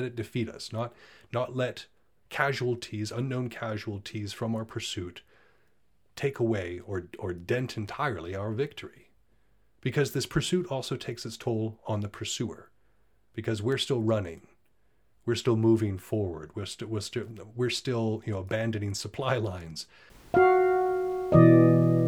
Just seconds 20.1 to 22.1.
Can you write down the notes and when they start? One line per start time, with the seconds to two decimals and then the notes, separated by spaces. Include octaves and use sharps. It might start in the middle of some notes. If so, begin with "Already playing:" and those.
20.34 F#4 F5
21.32 B2 E3 D5 D#5